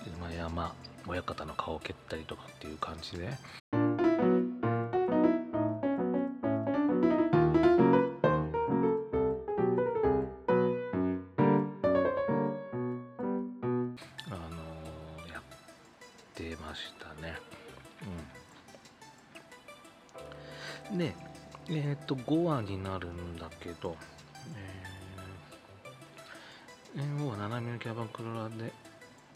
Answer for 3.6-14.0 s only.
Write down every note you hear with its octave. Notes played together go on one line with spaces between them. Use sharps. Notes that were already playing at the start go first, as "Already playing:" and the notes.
A#2 D4
F4
E4
F#3 B3
A#2 F4
F#4
F#3 B3 D#4
E4
A2 D#4
C#4
F#3 B3
C#4
A2 C#4
C#4
D4
F#3 B3
E4
D#4
E4
D#2 F4
E4
F4
C#3 F#3 A#3
B4
D#2 C5
A#4
C#3 F#3 A#3
A4
C2 A4
G#4
B2 F#3 G4
B4
A#4
A4
C2 G#4
B2 F#3 B4
F#2
D3 G3 A#3
F#2 D5
C#5
C5
C#5
D3 G3 A#3
B2
G3 B3
B2